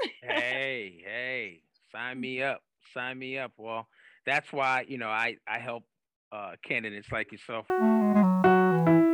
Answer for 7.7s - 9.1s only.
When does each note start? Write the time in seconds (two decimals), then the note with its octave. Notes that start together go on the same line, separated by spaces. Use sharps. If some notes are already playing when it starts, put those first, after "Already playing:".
Already playing: F#4
7.80 A3
8.01 G#3
8.14 G#3
8.23 F#3
8.44 F#3 F#4
8.72 E3
8.87 E4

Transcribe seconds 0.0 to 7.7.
hey, hey, sign me up sign me up well that's why you know i i help uh, candidates like yourself